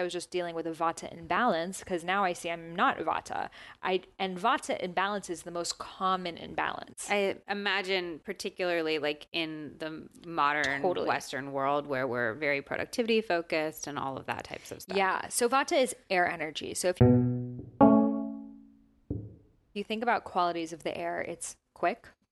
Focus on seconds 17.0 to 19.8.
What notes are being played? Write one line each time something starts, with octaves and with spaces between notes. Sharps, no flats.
B2
A3 C#4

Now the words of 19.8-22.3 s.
you think about qualities of the air, it's quick,